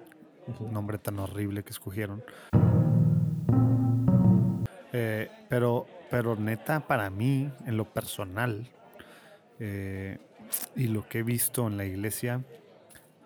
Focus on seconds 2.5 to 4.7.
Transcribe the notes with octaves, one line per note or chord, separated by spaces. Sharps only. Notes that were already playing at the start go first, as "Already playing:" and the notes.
G2 A#2 D#3 F3
A#2 C4
B2 F#3
A2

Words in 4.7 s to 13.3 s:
eh, pero, pero neta, para mí, en lo personal, eh, y lo que he visto en la iglesia